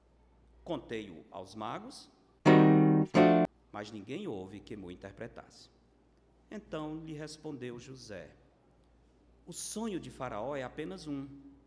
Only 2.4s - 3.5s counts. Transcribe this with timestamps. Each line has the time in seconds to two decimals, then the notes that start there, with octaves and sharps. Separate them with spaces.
2.46 D#3 G3 C4 D#4 F#4
3.15 F3 A3 D4 F#4